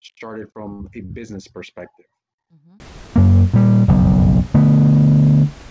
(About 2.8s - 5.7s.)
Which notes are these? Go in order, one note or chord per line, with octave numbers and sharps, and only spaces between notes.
F#2 A#3
A#2 G3
F#1 B1 F2
D3 A3 B3